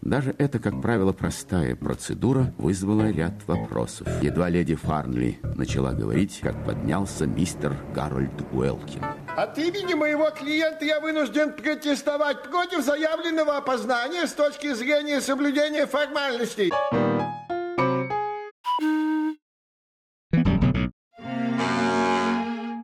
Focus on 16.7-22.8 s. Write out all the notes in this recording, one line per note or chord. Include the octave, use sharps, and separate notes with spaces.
C#5 D5 G#5
A#2 D#3 G3 B3
G#5
F4
C3 F#3 C5 B5 D6 C#7
G#4
B5
D#4
E3 B3
D#1 F#2 G3
F1 B2 D3 F#3
B1 A2
C3 A#3 F5
F#2
A#3 G#4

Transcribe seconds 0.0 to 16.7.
Даже эта, как правило, простая процедура вызвала ряд вопросов. Едва леди Фарнли начала говорить, как поднялся мистер Гарольд Уэлкин. От имени моего клиента я вынужден протестовать против заявленного опознания с точки зрения соблюдения формальностей,